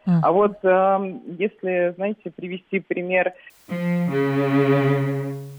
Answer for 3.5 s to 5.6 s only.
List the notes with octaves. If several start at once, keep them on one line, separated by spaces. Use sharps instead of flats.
F3
C#3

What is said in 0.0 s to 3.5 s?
Mm. А вот э, если, знаете, привести пример,